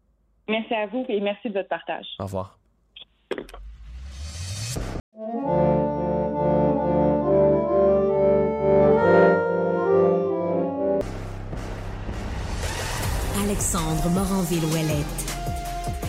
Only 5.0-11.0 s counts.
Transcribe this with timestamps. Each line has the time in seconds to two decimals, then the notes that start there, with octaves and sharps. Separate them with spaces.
5.15 A3
5.24 A#3
5.33 C#4
5.42 D2 D3 F3 D4
5.86 D2 D3 F3
6.30 D2 D3 F3 D4
6.63 C#4
6.74 D2 D3 F3 D4
7.18 D2 D3 G3 F4
7.28 E4
7.37 D4
7.48 E4
7.62 D2 D3 G3 F4
7.85 G4
8.07 D2 D3 G3 A4
8.51 D2 D3 G3
8.79 G4
8.87 A4
8.95 G2 F3 A#4
9.39 G2 F3
9.74 F4
9.83 G2 F3 G4
10.23 F4
10.27 G2 F3 E4
10.50 C#4
10.72 E2 E3 G3